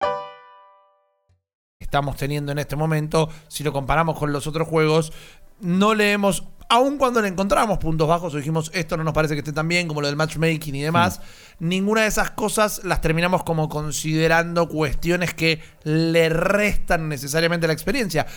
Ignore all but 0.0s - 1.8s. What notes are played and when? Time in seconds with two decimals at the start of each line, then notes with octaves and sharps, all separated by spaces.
0.01 B4 D5 G5